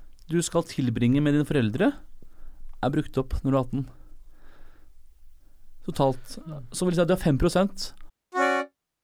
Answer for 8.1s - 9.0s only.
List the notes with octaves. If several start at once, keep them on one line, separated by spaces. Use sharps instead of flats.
C#4 F#4 D5